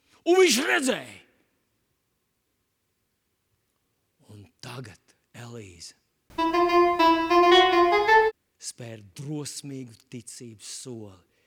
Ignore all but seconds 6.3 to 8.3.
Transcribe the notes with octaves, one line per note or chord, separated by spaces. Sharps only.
E4
F4
F4
E4
F4
F4
F#4
F4
G#4
A4